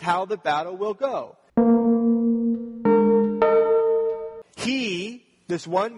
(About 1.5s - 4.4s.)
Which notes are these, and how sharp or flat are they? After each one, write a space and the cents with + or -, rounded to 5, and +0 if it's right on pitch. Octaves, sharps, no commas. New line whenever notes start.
A#3 -10 B4 +0
G#3 +0 D4 +0 A#4 -30
A4 +45 D#5 -5